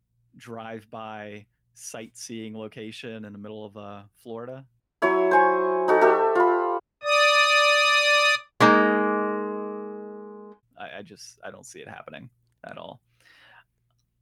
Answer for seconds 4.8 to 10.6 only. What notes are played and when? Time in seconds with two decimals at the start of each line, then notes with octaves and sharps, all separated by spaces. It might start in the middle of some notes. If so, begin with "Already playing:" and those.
5.02 F#3 E4 C#5 E5
5.31 C5 G#5 C#6
5.88 D#4 F#4 A4
6.01 G4 A4 E5
6.35 F4 B5
7.03 D5 D#6
8.60 G#3 A#3 D#4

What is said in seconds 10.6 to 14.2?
I, I just I don't see it happening at all.